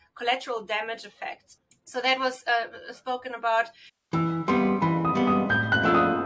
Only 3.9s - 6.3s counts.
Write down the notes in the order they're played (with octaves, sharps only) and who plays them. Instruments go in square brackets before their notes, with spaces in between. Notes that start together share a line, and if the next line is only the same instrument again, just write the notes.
[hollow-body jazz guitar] E3 [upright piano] E6
[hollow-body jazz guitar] G3 B3 [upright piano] C6
[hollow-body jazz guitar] E3 [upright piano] B5
[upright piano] D#6
[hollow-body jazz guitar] G3 B3
[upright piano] D#6
[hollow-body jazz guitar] A2 [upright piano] G6
[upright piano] F#6
[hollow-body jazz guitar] F3 A3 D4 F4 [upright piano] E6
[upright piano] D#6